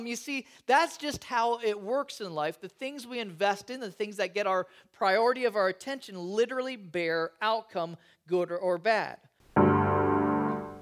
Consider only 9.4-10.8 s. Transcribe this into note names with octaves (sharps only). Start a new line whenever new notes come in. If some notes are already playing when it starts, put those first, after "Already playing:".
D2 G2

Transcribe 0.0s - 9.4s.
You see, that's just how it works in life. The things we invest in, the things that get our priority of our attention, literally bear outcome, good or, or bad.